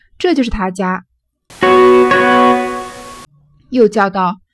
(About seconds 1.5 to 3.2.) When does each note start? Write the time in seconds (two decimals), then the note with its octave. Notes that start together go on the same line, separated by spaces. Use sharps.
1.63 B3 F#4 C#5
2.11 B3 F#4 C#5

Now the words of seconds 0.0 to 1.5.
：“这就是他家。”